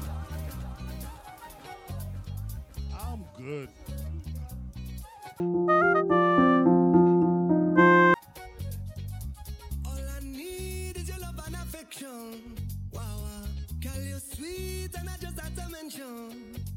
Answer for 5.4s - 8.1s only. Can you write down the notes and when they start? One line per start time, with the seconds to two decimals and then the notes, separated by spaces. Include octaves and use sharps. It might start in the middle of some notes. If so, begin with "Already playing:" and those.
Already playing: F3
5.54 F3
5.68 D#5
5.81 G4 F5
5.94 D#5
6.09 F3 D5
6.38 C4
6.66 F3
6.94 F3
7.22 F3
7.49 D#4
7.77 F3 C5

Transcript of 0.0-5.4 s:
Good.